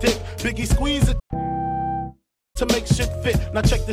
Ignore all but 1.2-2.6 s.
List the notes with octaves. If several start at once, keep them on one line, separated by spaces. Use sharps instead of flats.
C2 A#2 E3 G5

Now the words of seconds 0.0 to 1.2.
dick, Biggie squeeze it